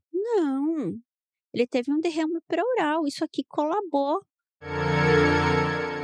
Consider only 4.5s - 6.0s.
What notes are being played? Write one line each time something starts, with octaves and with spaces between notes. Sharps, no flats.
F2 D3 A4 A#4 G#6 C#7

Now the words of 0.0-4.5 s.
Não, ele teve um derrame pleural. Isso aqui colabou.